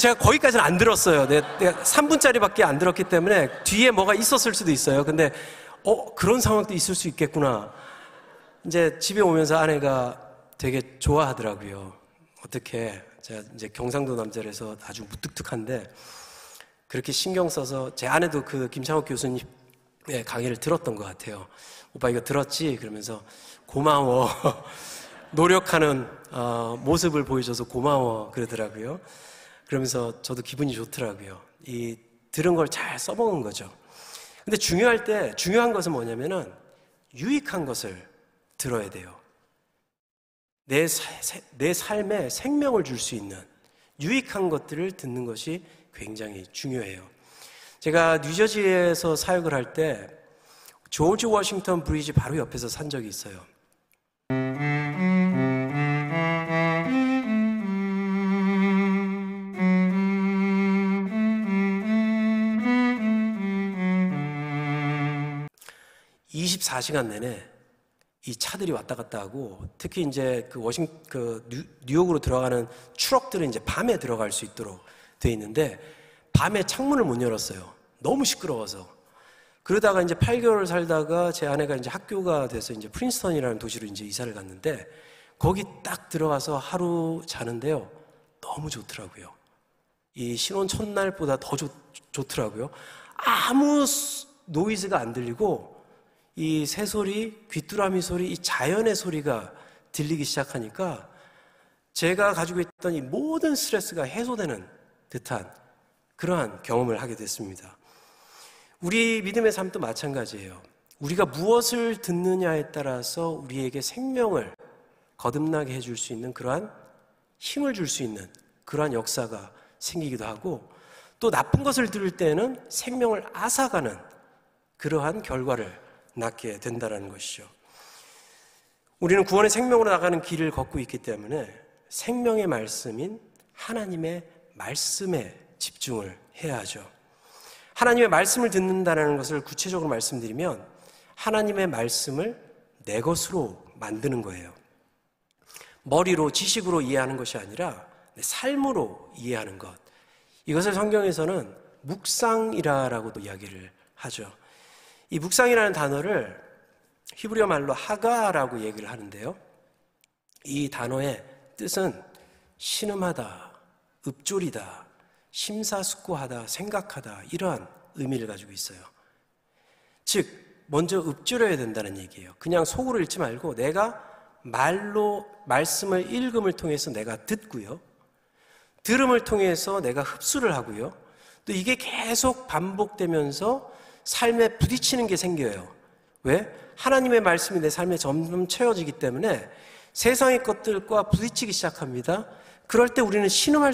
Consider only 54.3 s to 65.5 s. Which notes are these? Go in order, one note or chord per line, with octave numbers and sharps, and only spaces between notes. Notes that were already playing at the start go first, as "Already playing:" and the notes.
Already playing: C3
D3
F#3
C3
D3
E3
E3
C4
A3
G3
F#3
G3
A3
G3
A3
B3
A3
G3
F#3
D3